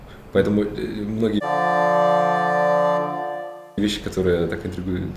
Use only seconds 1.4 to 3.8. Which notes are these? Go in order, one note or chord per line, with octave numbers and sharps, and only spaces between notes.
D3 F3 D5